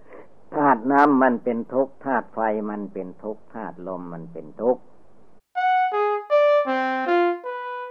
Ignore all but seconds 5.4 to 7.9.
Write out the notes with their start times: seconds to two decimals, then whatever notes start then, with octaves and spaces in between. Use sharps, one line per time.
5.56 F#5
5.92 G#4
6.30 D5
6.66 C4
7.07 F4
7.44 B4